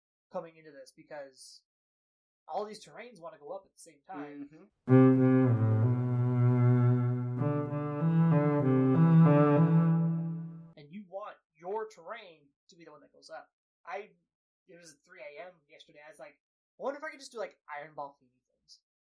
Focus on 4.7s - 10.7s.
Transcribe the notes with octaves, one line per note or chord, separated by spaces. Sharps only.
C3
C3
A2
B2
D3
D3
E3
D3
C3
E3
D3
E3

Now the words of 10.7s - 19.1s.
and you want your terrain to be the one that goes up. I it was at 3 a.m. yesterday. I was like, I wonder if I could just do like Iron Ball Fini things,